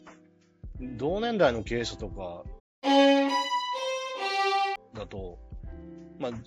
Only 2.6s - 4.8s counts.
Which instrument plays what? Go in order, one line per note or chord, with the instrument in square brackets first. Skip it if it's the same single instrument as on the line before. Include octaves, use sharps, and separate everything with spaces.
[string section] C#4
B5
C5
G4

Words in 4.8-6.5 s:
だと、まあ、